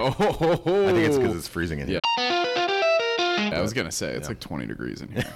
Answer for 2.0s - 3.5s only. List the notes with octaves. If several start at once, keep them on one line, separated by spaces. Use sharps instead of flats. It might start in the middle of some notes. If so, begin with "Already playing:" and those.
A#5
B3
F4
B4
F4
G4
E5
A#4
F4
G#3